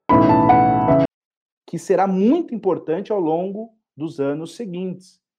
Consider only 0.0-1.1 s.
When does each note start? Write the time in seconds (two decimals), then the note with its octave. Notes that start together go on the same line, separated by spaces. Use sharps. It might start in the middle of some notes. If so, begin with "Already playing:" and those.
0.09 B1 A2 E3 C#4 E4 B5
0.29 A5
0.49 F#5
0.87 C#3 E3 E5